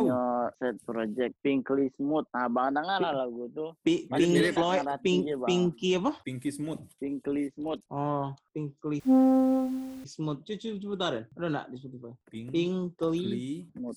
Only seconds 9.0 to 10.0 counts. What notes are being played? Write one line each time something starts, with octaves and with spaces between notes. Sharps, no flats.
C4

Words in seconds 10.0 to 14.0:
Smooth. Cucu coba tarik. Ada enggak di Spotify? Pink Pinkly Smooth.